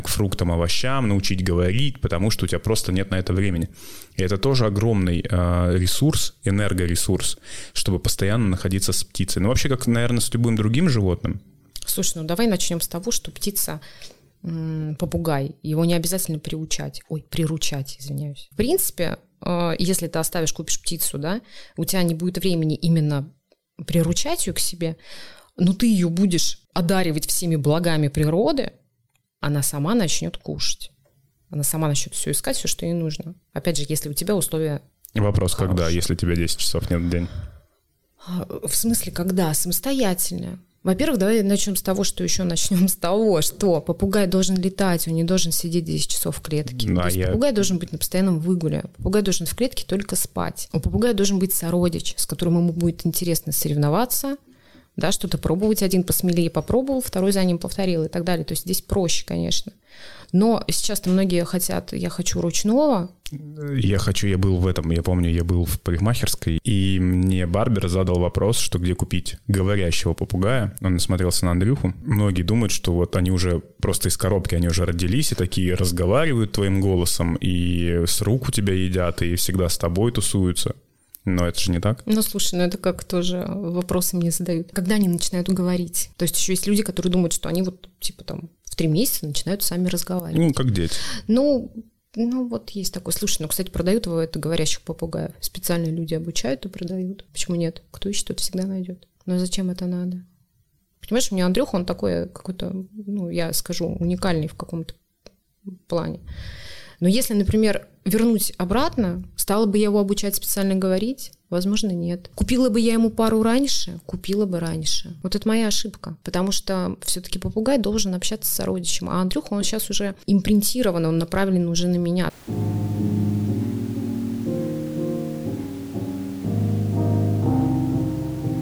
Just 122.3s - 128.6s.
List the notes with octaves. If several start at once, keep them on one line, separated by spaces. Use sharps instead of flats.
A#1 G#2 D#3 G#3
A#1 G#2 D#3 G#3
A#2 G3 C#4
A#2 G3 C#4
D#3 A#3 F4 C5
D#3 A#3 F4 C5
G2 G3 C#4
G2 G3 C#4
G#1 G#2 G3 A#3 D#4
G#1 G#2 G3 A#3 D#4
C2 C3 D#3
C2 C3 D#3
C3 D#3